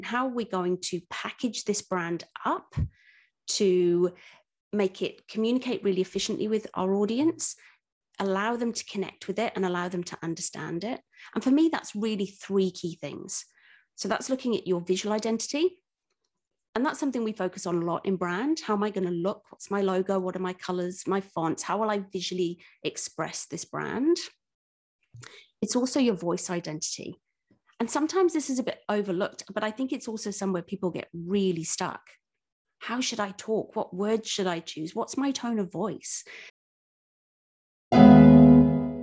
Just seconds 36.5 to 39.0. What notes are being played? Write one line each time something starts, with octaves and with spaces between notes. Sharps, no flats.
D#2 G#3 B3 B4 E5 F5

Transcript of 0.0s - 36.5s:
How are we going to package this brand up to make it communicate really efficiently with our audience, allow them to connect with it, and allow them to understand it? And for me, that's really three key things. So that's looking at your visual identity, and that's something we focus on a lot in brand. How am I going to look? What's my logo? What are my colors, my fonts? How will I visually express this brand? It's also your voice identity. And sometimes this is a bit overlooked, but I think it's also somewhere people get really stuck. How should I talk? What words should I choose? What's my tone of voice?